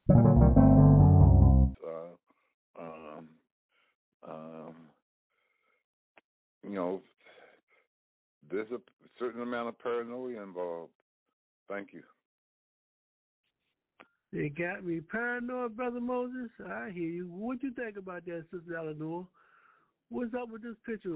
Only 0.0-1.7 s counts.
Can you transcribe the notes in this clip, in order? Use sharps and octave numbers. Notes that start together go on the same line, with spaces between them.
D3 F#3
A#2 G3
D3 F#3
C2
D#3 G3
G1 A3 C4
D3
F#2
C2
C2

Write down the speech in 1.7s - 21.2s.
Uh, um, um, you know, there's a certain amount of paranoia involved. Thank you. They got me paranoid, Brother Moses. I hear you. What do you think about that, Sister Eleanor? What's up with this picture?